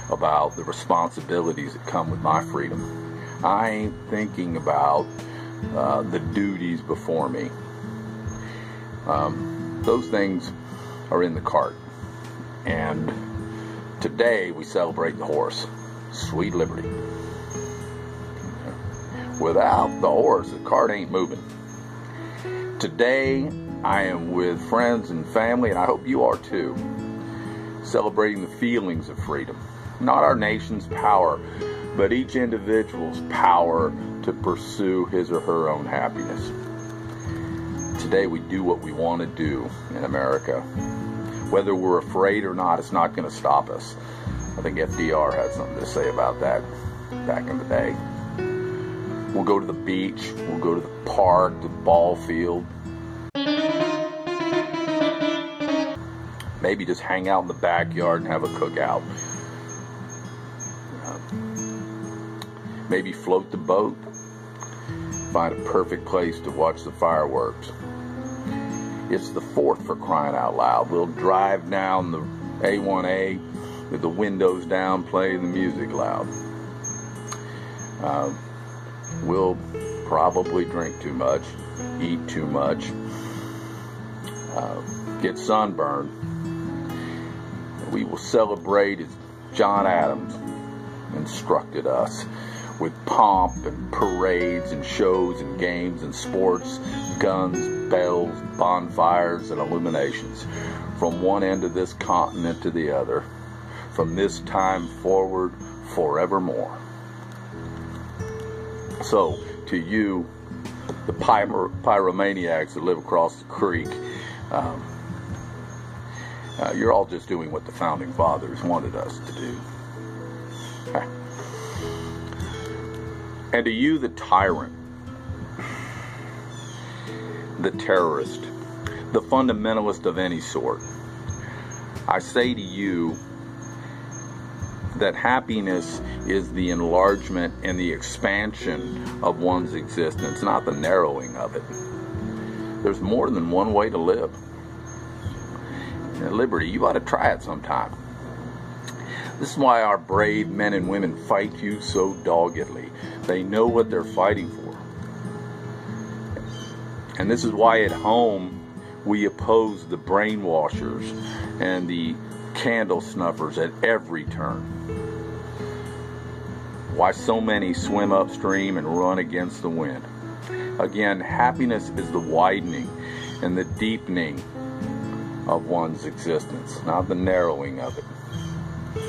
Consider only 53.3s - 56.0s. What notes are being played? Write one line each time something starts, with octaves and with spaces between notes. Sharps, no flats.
C#4
D4
D#4
E4
D#4 F4
F4
E4
D#4 F4
E4
D#4
D4 E4
D4 E4
D4
C#4 D#4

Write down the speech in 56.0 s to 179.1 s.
maybe just hang out in the backyard and have a cookout. Uh, maybe float the boat, find a perfect place to watch the fireworks. It's the fourth for crying out loud. We'll drive down the A1A with the windows down, play the music loud. Uh, we'll probably drink too much, eat too much, uh, get sunburned. We will celebrate as John Adams instructed us with pomp and parades and shows and games and sports, guns, bells, bonfires, and illuminations from one end of this continent to the other, from this time forward forevermore. So, to you, the pyromaniacs that live across the creek, um, uh, you're all just doing what the founding fathers wanted us to do. And to you, the tyrant, the terrorist, the fundamentalist of any sort, I say to you that happiness is the enlargement and the expansion of one's existence, not the narrowing of it. There's more than one way to live. At liberty, you ought to try it sometime. This is why our brave men and women fight you so doggedly. They know what they're fighting for. And this is why at home we oppose the brainwashers and the candle snuffers at every turn. Why so many swim upstream and run against the wind. Again, happiness is the widening and the deepening of one's existence, not the narrowing of it.